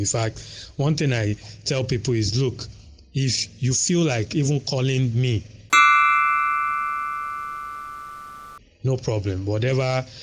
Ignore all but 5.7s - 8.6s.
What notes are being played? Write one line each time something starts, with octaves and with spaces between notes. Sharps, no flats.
D6 E6 F#6 C7 D7 E7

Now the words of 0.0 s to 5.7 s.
In fact, one thing I tell people is, look, if you feel like even calling me,